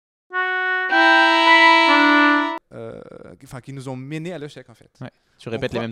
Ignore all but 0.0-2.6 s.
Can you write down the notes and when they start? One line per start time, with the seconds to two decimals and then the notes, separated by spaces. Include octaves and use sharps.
0.33 F#4
0.91 E4 G5 A#5
1.46 B5
1.88 D4